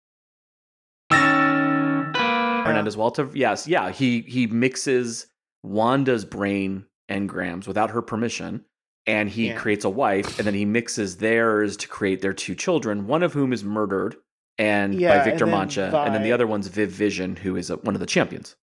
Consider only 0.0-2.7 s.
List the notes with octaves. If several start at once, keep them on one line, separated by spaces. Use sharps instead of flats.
D#3 C#4 E6 A6 A#6
A#3 B4